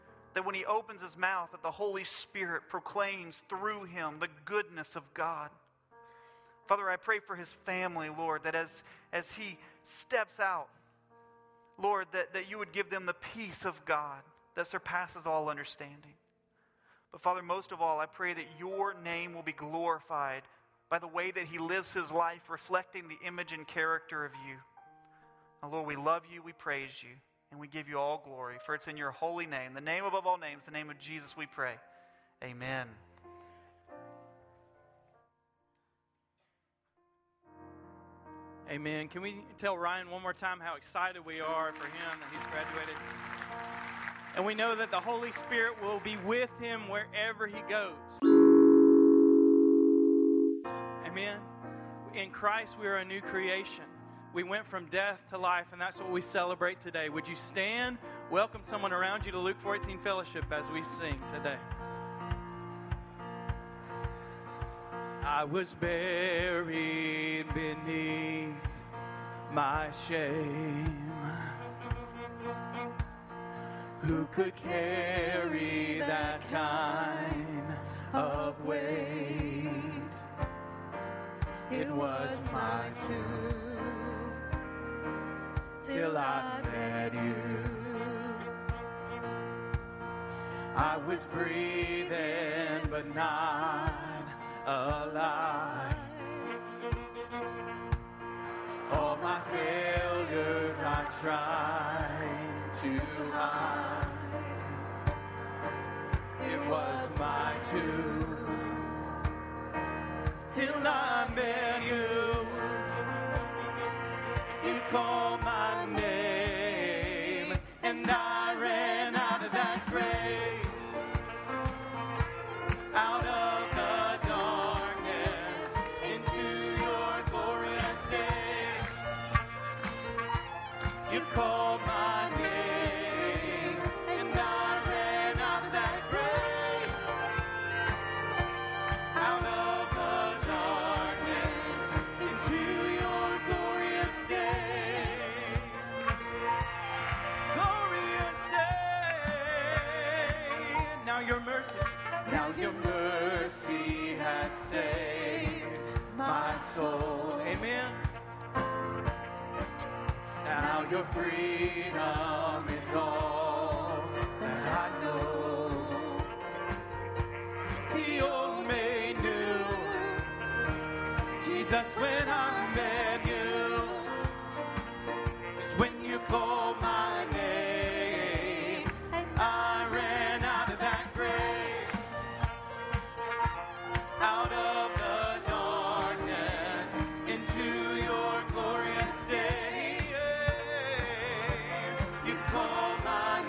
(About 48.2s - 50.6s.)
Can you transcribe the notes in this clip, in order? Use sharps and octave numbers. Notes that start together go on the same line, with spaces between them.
C#4 E4 F#4 G#4